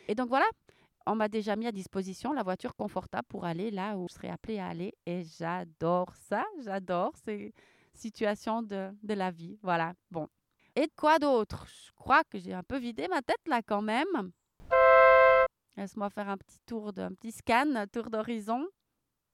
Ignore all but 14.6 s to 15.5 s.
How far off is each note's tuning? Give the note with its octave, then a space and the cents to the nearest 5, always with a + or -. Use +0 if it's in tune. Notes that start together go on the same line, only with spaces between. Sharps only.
C5 +0 E5 +0